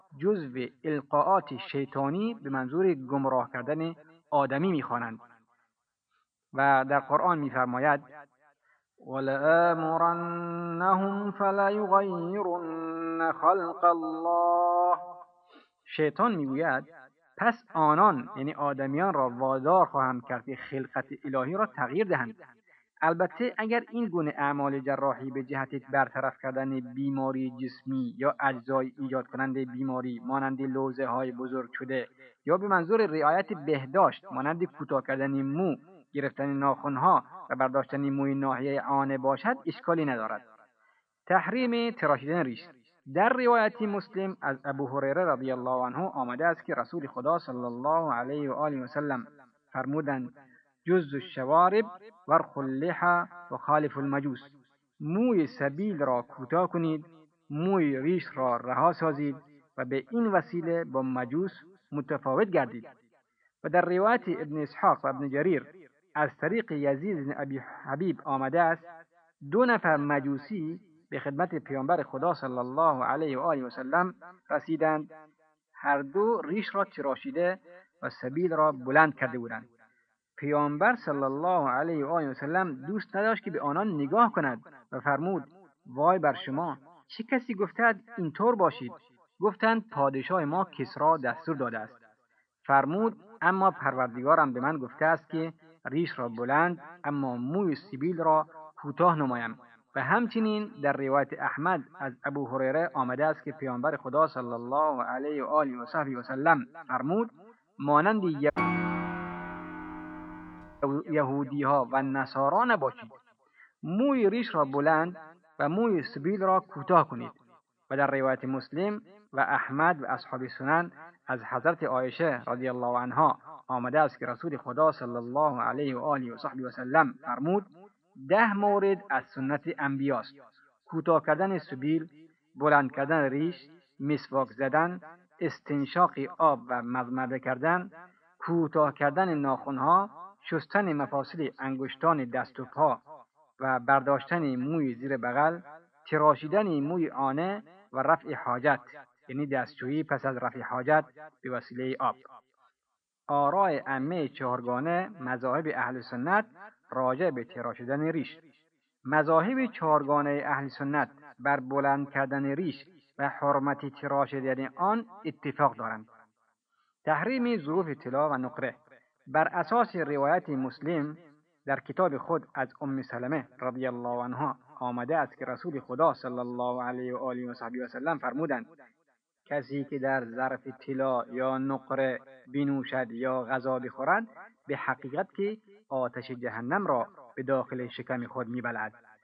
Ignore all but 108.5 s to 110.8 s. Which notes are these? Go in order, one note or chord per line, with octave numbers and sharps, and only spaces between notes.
F2 G#2 F3 C#6 C#7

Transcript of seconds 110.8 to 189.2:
یهودی ها و نصارا نباشید. موی ریش را بلند و موی سبیل را کوتاه کنید. و در روایت مسلم و احمد و اصحاب سنن از حضرت عایشه رضی الله عنها آمده است که رسول خدا صلی الله علیه و آله و صحبی و سلم فرمود ده مورد از سنت انبیاست. کوتاه کردن سبیل بلند کردن ریش مسواک زدن استنشاق آب و مزمده کردن کوتاه کردن ناخونها شستن مفاصل انگشتان دست و پا و برداشتن موی زیر بغل تراشیدن موی آنه و رفع حاجت یعنی دستشویی پس از رفع حاجت به وسیله آب. آراء امه چهارگانه مذاهب اهل سنت راجع به تراشیدن ریش. مذاهب چهارگانه اهل سنت بر بلند کردن ریش و حرمت تراشیدن آن اتفاق دارند. تحریم ظروف طلا و نقره بر اساس روایت مسلم در کتاب خود از ام سلمه رضی الله عنها آمده است که رسول خدا صلی الله علیه و آله و صحبی و سلم فرمودند کسی که در ظرف طلا یا نقره بنوشد یا غذا بخورد به حقیقت که آتش جهنم را به داخل شکم خود میبلد